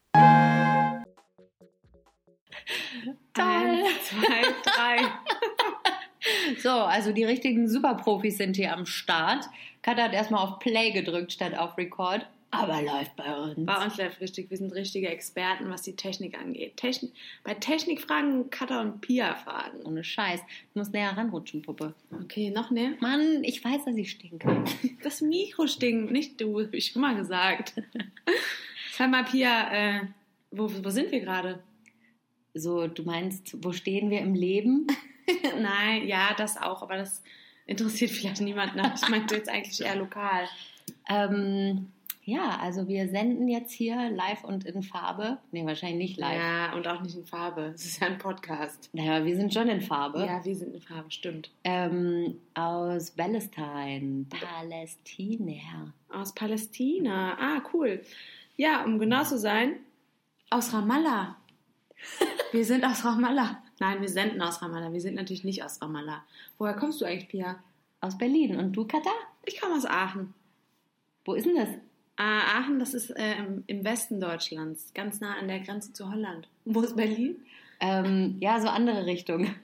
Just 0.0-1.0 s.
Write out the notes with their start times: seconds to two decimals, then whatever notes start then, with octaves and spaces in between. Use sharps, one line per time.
0.14 D#3 A#3 C5 G#5